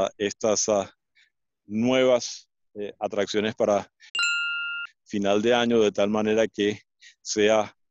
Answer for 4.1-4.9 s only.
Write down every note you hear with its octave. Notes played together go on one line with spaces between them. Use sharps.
F6 E7 F7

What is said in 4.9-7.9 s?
final de año, de tal manera que sea